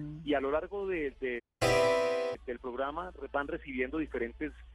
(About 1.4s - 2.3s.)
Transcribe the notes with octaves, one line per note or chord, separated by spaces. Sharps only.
B3 C4 E4 G4 D5 D#5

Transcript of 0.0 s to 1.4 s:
Y a lo largo del